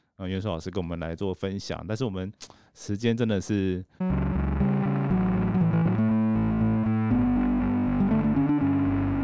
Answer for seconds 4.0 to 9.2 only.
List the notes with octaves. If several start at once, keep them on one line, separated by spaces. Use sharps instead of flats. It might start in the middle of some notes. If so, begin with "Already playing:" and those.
Already playing: F#3
C#2
C#2
C#3 G3
C#3
A1 F#3
A2
F#3
A2 E3
E3
A2 F#3
A3
A2
A1
A2
A2
G1 B3
G2
G2
G1
G3
D3 A3
A3
D3 C#4
D4
G2 C#4
G1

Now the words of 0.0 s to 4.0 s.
呃袁硕老师跟我们来做分享，但是我们时间真的是